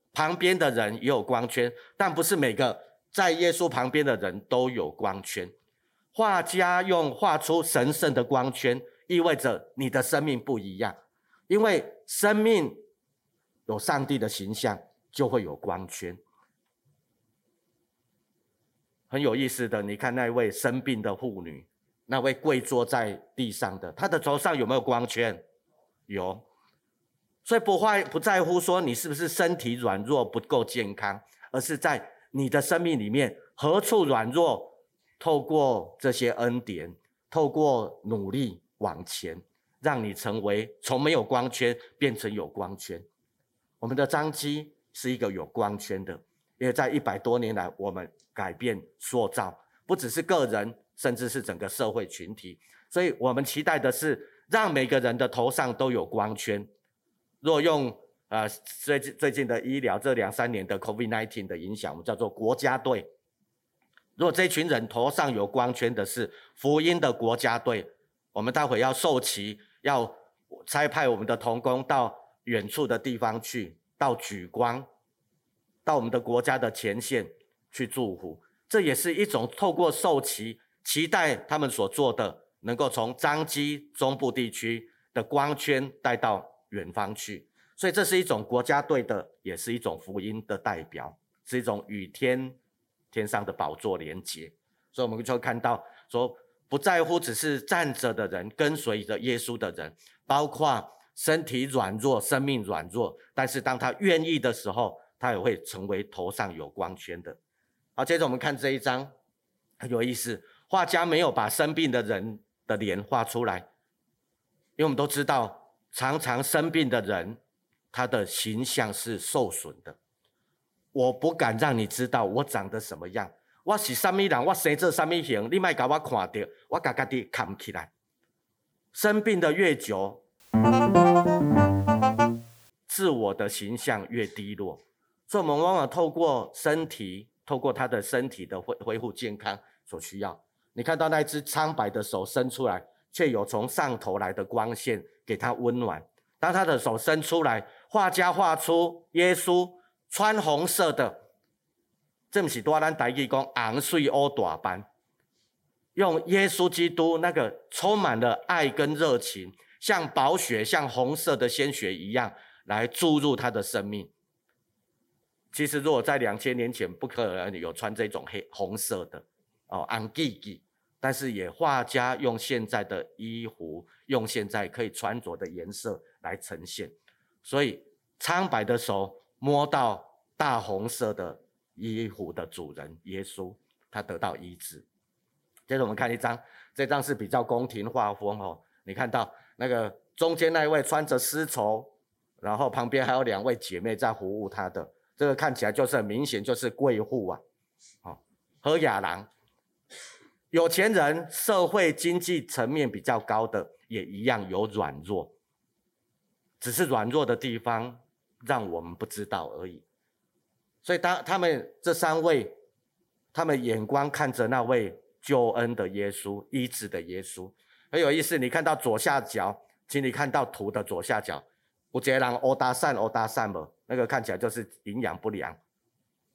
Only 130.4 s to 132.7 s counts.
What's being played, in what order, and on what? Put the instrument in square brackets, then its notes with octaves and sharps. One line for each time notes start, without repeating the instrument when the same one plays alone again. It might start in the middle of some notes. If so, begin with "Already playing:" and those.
[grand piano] A2
[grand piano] A#2 [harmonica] D4
[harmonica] C4
D4
[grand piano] G3
[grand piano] F3 [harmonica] F4
[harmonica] G4
F4
[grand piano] F3 [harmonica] D#4
[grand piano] D3
A2
[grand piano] G2 [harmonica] D4
[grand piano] A2 [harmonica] D4
[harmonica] C4
[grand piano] A#2 [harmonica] D4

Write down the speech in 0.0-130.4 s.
旁边的人也有光圈，但不是每个在耶稣旁边的人都有光圈。画家用画出神圣的光圈，意味着你的生命不一样，因为生命有上帝的形象，就会有光圈。很有意思的，你看那位生病的妇女，那位跪坐在地上的，他的头上有没有光圈？有，所以不会不在乎说你是不是身体软弱不够健康，而是在你的生命里面何处软弱，透过这些恩典，透过努力往前，让你成为从没有光圈变成有光圈。我们的张基是一个有光圈的。因为在一百多年来，我们改变塑造，不只是个人，甚至是整个社会群体。所以，我们期待的是让每个人的头上都有光圈。若用 呃最近最近的医疗这两三年的 COVID-19 的影响，我们叫做国家队。若这群人头上有光圈的是福音的国家队，我们待会要受旗，要差派我们的童工到远处的地方去，到莒光。到我们的国家的前线去祝福，这也是一种透过受旗，期待他们所做的能够从彰基中部地区的光圈带到远方去。所以这是一种国家队的，也是一种福音的代表，是一种与天天上的宝座连接。所以我们就会看到说，不在乎只是站着的人，跟随着耶稣的人，包括身体软弱、生命软弱，但是当他愿意的时候。他也会成为头上有光圈的。好，接着我们看这一张，很有意思。画家没有把生病的人的脸画出来，因为我们都知道，常常生病的人，他的形象是受损的。我不敢让你知道我长得什么样，我是什么人，我生这什么形，你莫给我看到，我嘎嘎地扛起来。生病的越久，